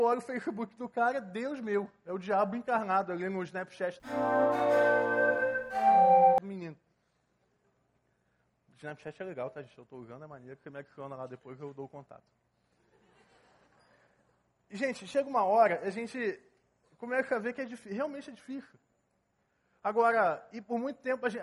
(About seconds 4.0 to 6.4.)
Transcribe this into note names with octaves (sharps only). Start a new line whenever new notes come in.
A#2 A#3 C4 D4
F#5
C5
A3 G5
F3 F#3